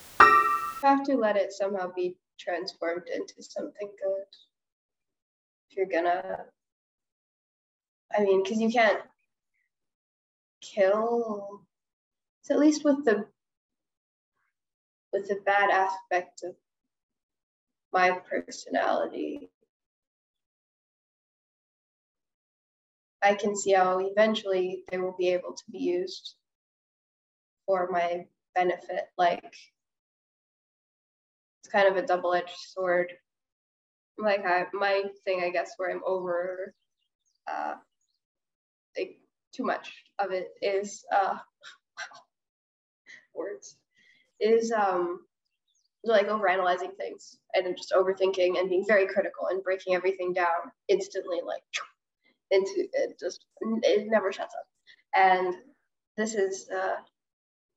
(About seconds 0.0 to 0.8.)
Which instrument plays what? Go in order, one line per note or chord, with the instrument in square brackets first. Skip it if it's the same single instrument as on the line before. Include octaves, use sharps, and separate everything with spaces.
[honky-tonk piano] D6 E6 A#6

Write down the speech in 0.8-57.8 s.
have to let it somehow be transformed into something good. If you're gonna i mean because you can't kill so at least with the with the bad aspect of my personality. I can see how eventually they will be able to be used for my benefit like it's kind of a double-edged sword. Like I, my thing i guess where i'm over uh like too much of it is uh words is um like overanalyzing things and just overthinking and being very critical and breaking everything down instantly like into it just it never shuts up. And this is uh